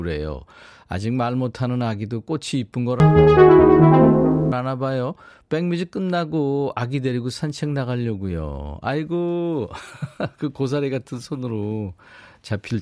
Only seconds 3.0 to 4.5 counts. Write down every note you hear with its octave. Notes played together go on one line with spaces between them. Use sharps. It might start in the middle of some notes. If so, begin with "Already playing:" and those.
Already playing: D#2 D#3 G#4
D#2 G#4
G#4
D#3 F#4
E4
D#2 D#4
F#4
D#3 E4
C4
D#2 A3
D#3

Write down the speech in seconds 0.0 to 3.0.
그래요. 아직 말 못하는 아기도 꽃이 이쁜 걸